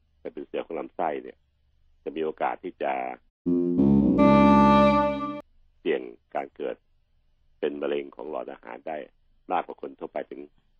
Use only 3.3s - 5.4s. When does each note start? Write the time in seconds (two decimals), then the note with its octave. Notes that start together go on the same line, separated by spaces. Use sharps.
3.46 F2
3.78 C#2
4.02 B1
4.19 C#2 D4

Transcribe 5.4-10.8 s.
เสี่ยงการเกิดเป็นมะเร็งของหลอดอาหารได้มากกว่าคนทั่วไปถึง